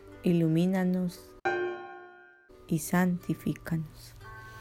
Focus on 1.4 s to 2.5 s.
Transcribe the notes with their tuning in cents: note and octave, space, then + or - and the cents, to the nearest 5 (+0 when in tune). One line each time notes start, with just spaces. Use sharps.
F4 +40 G5 +0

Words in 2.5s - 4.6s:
y santifícanos.